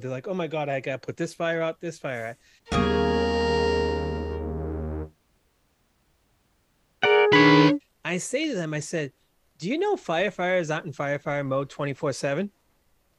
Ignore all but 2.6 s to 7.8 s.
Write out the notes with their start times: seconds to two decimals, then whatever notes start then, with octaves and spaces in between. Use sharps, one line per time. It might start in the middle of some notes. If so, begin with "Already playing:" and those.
2.72 D#2 C#3 G3 A#3 B3 G#4 A#4
7.03 G#4 A#4 D5 F#5
7.33 D#3 D4 B4 C#5 B5